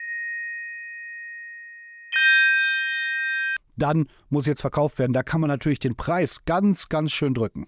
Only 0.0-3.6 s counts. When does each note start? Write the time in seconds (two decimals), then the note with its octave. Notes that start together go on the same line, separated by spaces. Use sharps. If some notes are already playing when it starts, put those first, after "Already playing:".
Already playing: A#6 D#7
2.12 G6 A#6 D#7 G7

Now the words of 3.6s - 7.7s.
Dann muss jetzt verkauft werden. Da kann man natürlich den Preis ganz, ganz schön drücken.